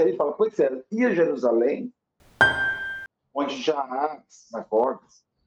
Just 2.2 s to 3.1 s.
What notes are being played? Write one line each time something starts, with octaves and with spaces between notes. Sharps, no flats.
G6